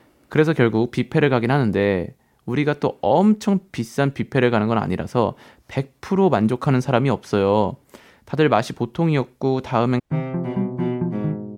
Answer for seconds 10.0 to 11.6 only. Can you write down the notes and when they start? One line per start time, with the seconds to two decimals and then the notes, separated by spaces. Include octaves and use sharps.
10.11 C3 D#3
10.34 F3
10.45 B2
10.56 G3
10.78 B2 F3
11.01 F3
11.12 G#2
11.24 D#3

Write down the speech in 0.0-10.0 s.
그래서 결국 뷔페를 가긴 하는데 우리가 또 엄청 비싼 뷔페를 가는 건 아니라서 100% 만족하는 사람이 없어요. 다들 맛이 보통이었고 다음엔